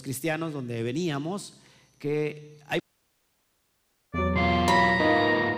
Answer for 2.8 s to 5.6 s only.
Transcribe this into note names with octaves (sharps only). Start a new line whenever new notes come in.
E2 F#3 D5
B2 F4 C6
F#3 E4 A#5 B5
G#2 A#3 D#4 F4 B4 D#5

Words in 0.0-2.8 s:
cristianos donde veníamos, que hay